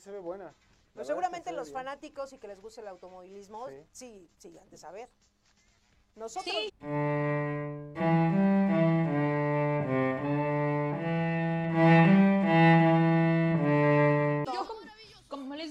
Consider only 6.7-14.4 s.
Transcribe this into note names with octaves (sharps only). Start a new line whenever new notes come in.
D3
E3
G3
E3
D3
C3
D3
E3
E3
G3
E3
E3
D3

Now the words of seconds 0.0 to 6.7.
se ve buena. Pues seguramente los fanáticos y que les guste el automovilismo, sí, sí, han de saber. Nosotros sí,